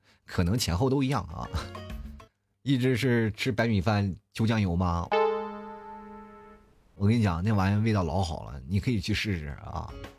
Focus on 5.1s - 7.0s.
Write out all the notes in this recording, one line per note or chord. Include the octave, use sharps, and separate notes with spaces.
G#3 A4